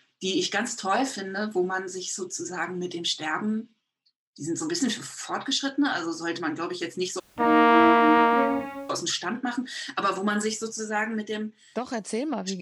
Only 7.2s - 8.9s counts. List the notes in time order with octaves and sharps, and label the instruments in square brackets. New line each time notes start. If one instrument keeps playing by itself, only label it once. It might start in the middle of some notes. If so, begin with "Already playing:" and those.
[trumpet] A#3 [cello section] D#4
[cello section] E4
D#4
C#4